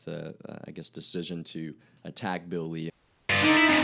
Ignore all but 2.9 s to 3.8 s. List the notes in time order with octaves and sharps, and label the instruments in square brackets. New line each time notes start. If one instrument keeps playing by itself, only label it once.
[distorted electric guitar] G2 F4
[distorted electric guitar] D3 [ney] D#4
[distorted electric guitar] E4
F2 C#3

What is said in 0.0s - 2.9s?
the, uh, I guess, decision to attack Bill Lee